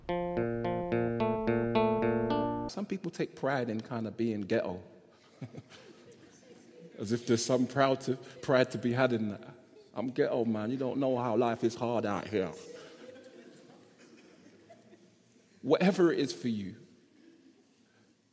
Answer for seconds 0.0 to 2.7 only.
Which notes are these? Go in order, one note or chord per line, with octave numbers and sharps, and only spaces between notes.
F3
A#2
F3
A#2
A3
A#2
A3
A#2
D4